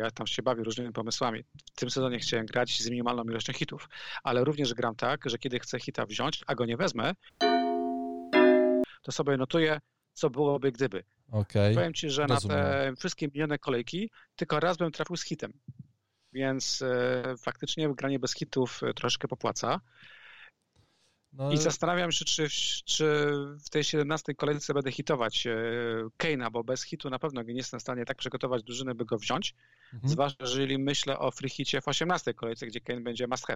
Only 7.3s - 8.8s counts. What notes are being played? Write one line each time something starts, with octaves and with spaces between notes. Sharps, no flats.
C4 F4 G#4 F5
C4 D#4 F#4 D#5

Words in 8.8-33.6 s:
to sobie notuję, co byłoby gdyby. okej. Powiem ci, że rozumiem. na te wszystkie minione kolejki tylko raz bym trafił z hitem. Więc e, faktycznie granie bez hitów e, troszeczkę popłaca. No, I zastanawiam się, czy, czy w tej 17 kolejce będę hitować e, Kane'a, bo bez hitu na pewno nie jestem w stanie tak przygotować drużyny, by go wziąć. mhm, Zwłaszcza, jeżeli myślę o free hicie w 18 kolejce, gdzie Kane będzie must have,